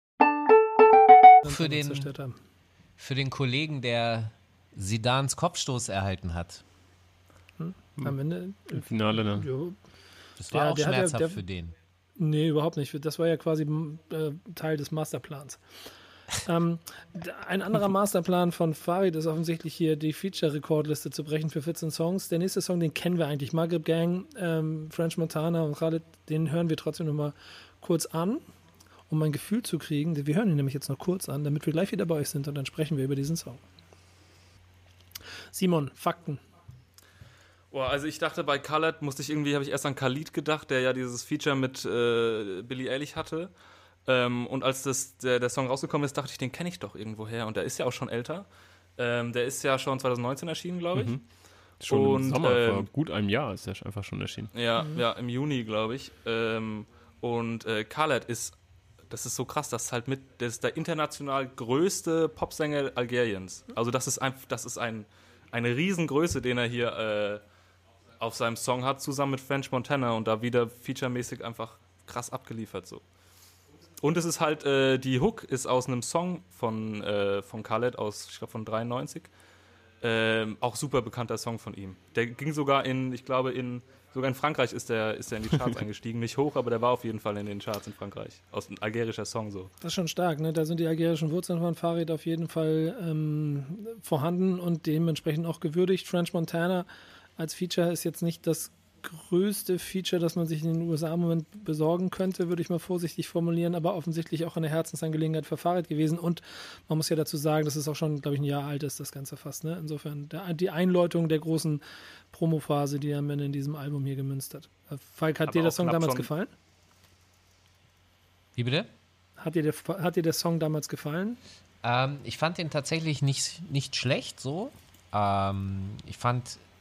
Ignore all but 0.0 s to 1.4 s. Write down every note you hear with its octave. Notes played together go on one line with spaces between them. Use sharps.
D4 A5
A4 A5
A4 A5
G5
A4 F#5
F#5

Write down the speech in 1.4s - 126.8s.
Land für den- zerstört haben. Für den Kollegen, der Sidans Kopfstoß erhalten hat. Am Ende, Im Finale dann. jo, Das war Der- auch der ja- schmerzhaft der- für den. Nee, überhaupt nicht. Das war ja quasi äh, Teil des Masterplans. Ähm, ein anderer Masterplan von Farid ist offensichtlich hier die Feature-Rekordliste zu brechen für 14 Songs. Der nächste Song, den kennen wir eigentlich. Maghreb Gang, ähm, French Montana und Khaled, den hören wir trotzdem noch mal kurz an, um ein Gefühl zu kriegen. Wir hören ihn nämlich jetzt noch kurz an, damit wir gleich wieder bei euch sind und dann sprechen wir über diesen Song. Simon, Fakten. Boah, also ich dachte bei Khaled musste ich irgendwie, habe ich erst an Khalid gedacht, der ja dieses Feature mit äh, Billy Ehrlich hatte. Ähm, und als das, der, der Song rausgekommen ist, dachte ich, den kenne ich doch irgendwoher. Und der ist ja auch schon älter. Ähm, der ist ja schon 2019 erschienen, glaube ich. Mhm. Schon Und, im Sommer, ähm, vor gut einem Jahr ist der einfach schon erschienen. Ja, ja, im Juni, glaube ich. Ähm, und äh, Khaled ist, das ist so krass, das ist halt mit, das ist der international größte Popsänger Algeriens. Also das ist einfach, das ist ein, eine Riesengröße, den er hier äh, auf seinem Song hat, zusammen mit French Montana und da wieder featuremäßig einfach krass abgeliefert so. Und es ist halt, äh, die Hook ist aus einem Song von, äh, von Khaled aus, ich glaube von 93. Ähm, auch super bekannter Song von ihm. Der ging sogar in, ich glaube, in sogar in Frankreich ist der, ist der in die Charts eingestiegen. Nicht hoch, aber der war auf jeden Fall in den Charts in Frankreich. Aus ein algerischer Song so. Das ist schon stark, ne? Da sind die algerischen Wurzeln von Farid auf jeden Fall ähm, vorhanden und dementsprechend auch gewürdigt. French Montana als Feature ist jetzt nicht das größte Feature, das man sich in den USA im Moment besorgen könnte, würde ich mal vorsichtig formulieren, aber offensichtlich auch eine Herzensangelegenheit für Farid gewesen. Und man muss ja dazu sagen, dass es auch schon, glaube ich, ein Jahr alt ist, das Ganze fast. Ne? Insofern der, die Einläutung der großen Promophase, die am Ende in diesem Album hier gemünzt hat. Äh, Falk, hat Aber dir der Song damals gefallen? Wie bitte? Hat dir, der, hat dir der Song damals gefallen? Ähm, ich fand den tatsächlich nicht, nicht schlecht so. Ähm, ich fand